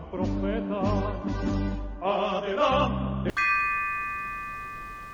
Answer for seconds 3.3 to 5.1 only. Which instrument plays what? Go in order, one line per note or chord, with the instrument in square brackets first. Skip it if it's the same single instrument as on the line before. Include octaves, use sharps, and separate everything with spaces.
[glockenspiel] D6 G6 A6 B6 C7 D#7